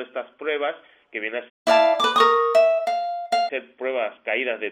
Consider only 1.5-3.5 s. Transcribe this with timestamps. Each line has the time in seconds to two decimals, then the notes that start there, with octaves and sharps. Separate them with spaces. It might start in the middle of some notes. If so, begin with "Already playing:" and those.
1.67 E4 D5 F5 A5
2.00 B4 D6
2.16 A#4 C#6 D#6
2.55 E5
2.87 F5
3.32 F5